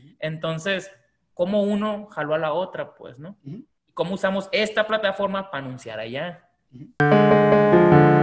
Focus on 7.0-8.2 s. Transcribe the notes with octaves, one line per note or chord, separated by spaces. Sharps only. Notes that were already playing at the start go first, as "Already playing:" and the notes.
Already playing: D3 G6
G#3
G#3
G#3
F3
D3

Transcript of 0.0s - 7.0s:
Entonces, ¿cómo uno jaló a la otra, pues, no? ¿Cómo usamos esta plataforma para anunciar allá?